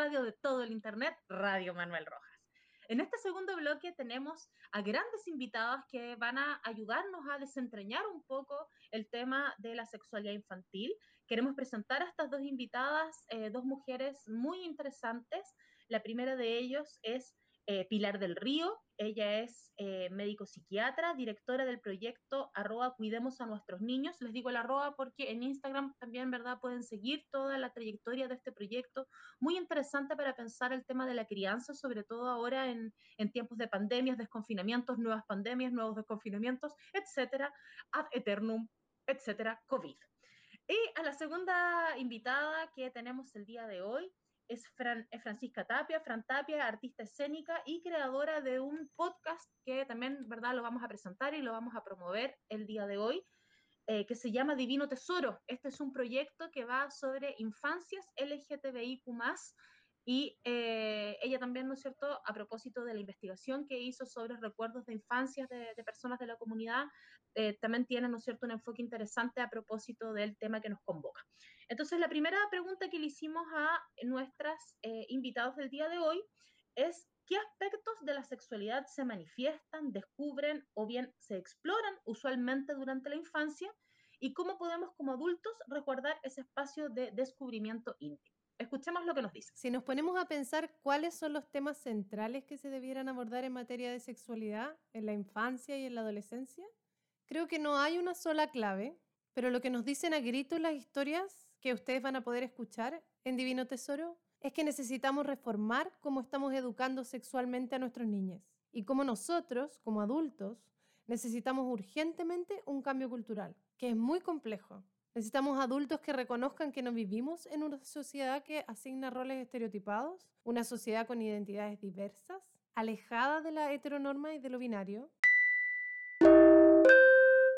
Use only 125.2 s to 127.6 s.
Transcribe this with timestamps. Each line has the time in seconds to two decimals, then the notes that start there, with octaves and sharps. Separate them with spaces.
125.24 B6
126.21 E4 G4 D#5
126.85 C5 G6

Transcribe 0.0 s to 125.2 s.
radio de todo el Internet, Radio Manuel Rojas. En este segundo bloque tenemos a grandes invitadas que van a ayudarnos a desentrañar un poco el tema de la sexualidad infantil. Queremos presentar a estas dos invitadas, eh, dos mujeres muy interesantes. La primera de ellos es eh, Pilar del Río. Ella es eh, médico psiquiatra, directora del proyecto arroba Cuidemos a nuestros niños. Les digo el arroba porque en Instagram también, ¿verdad? Pueden seguir toda la trayectoria de este proyecto. Muy interesante para pensar el tema de la crianza, sobre todo ahora en, tiempos de pandemias, desconfinamientos, nuevas pandemias, nuevos desconfinamientos, etcétera, ad eternum, etcétera, COVID. Y a la segunda invitada que tenemos el día de hoy es, Francisca Tapia, Fran Tapia, artista escénica y creadora de un podcast que también, ¿verdad?, lo vamos a presentar y lo vamos a promover el día de hoy, eh, que se llama Divino Tesoro. Este es un proyecto que va sobre infancias LGTBIQ y eh, ella también, ¿no es cierto?, a propósito de la investigación que hizo sobre recuerdos de infancia de, personas de la comunidad, eh, también tiene, ¿no es cierto?, un enfoque interesante a propósito del tema que nos convoca. Entonces, la primera pregunta que le hicimos a nuestras eh, invitados del día de hoy es, ¿qué aspectos de la sexualidad se manifiestan, descubren o bien se exploran usualmente durante la infancia? ¿Y cómo podemos como adultos recordar ese espacio de descubrimiento íntimo? Escuchemos lo que nos dice. Si nos ponemos a pensar cuáles son los temas centrales que se debieran abordar en materia de sexualidad en la infancia y en la adolescencia, creo que no hay una sola clave, pero lo que nos dicen a gritos las historias que ustedes van a poder escuchar en Divino Tesoro es que necesitamos reformar cómo estamos educando sexualmente a nuestros niños y cómo nosotros, como adultos, necesitamos urgentemente un cambio cultural, que es muy complejo Necesitamos adultos que reconozcan que no vivimos en una sociedad que asigna roles estereotipados, una sociedad con identidades diversas, alejada de la heteronorma y de lo binario.